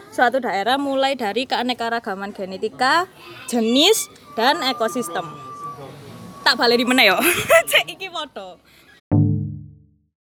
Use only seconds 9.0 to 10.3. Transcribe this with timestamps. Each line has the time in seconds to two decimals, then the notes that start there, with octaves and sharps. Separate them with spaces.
9.12 D#2 G#2 D3